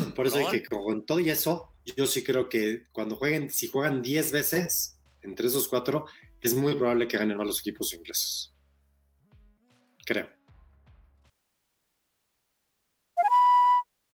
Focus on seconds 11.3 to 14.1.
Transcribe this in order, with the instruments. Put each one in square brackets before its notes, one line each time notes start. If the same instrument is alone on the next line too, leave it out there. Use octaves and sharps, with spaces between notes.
[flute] F5
G#5
B5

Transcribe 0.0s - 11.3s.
Por eso dije que con todo y eso, yo sí creo que cuando jueguen, si juegan 10 veces entre esos cuatro, es muy probable que ganen más los equipos ingleses. Creo.